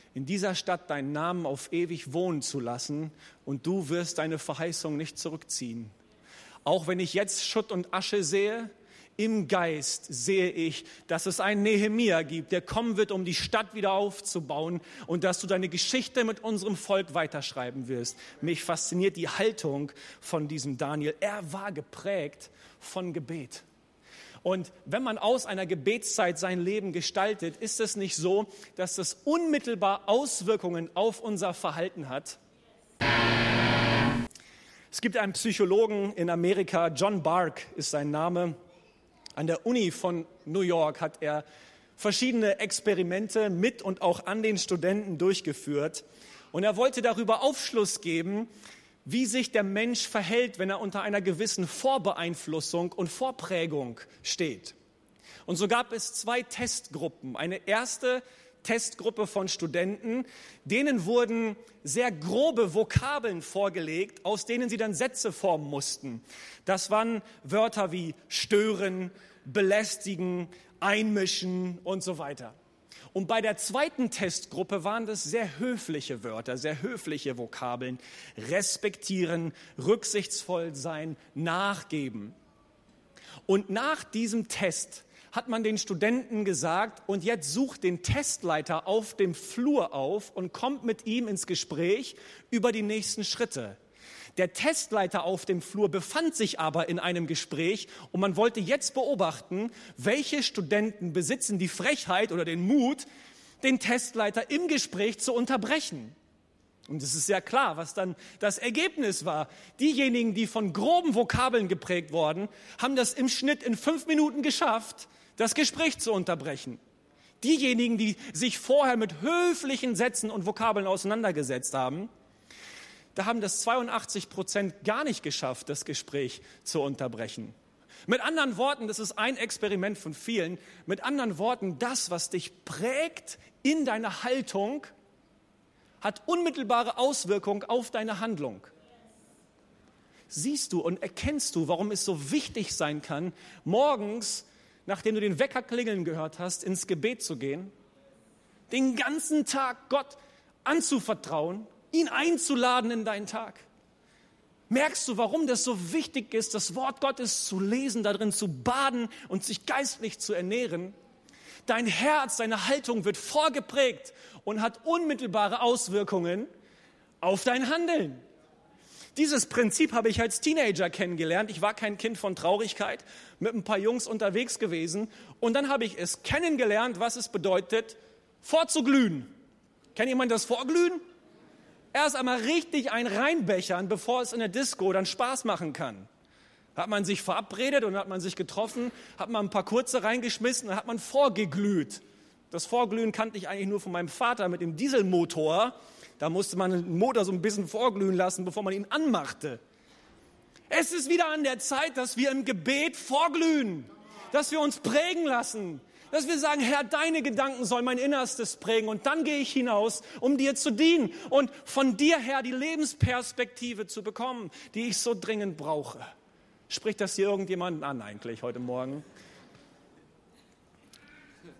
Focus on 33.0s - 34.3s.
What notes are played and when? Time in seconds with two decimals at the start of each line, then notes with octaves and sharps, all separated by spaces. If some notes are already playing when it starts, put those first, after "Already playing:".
33.02 A#2 C#3